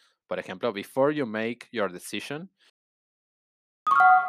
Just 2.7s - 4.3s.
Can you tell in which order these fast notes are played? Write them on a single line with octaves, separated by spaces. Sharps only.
D#6 C#6 F6 F#5